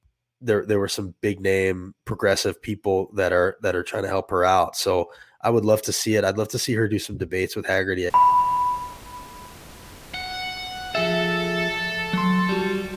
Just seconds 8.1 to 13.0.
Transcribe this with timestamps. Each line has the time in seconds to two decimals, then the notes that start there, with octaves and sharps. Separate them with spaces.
8.14 B5
10.14 F#5
10.95 F3 G#4 A4 E5
12.13 F#3 C6
12.49 G3 F#4